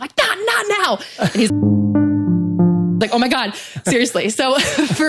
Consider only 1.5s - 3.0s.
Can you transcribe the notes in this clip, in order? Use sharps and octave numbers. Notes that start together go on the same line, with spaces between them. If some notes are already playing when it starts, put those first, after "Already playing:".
Already playing: G#2 D4
G#2
D4
F3
F3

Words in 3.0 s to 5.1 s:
like, Oh my God, seriously. So for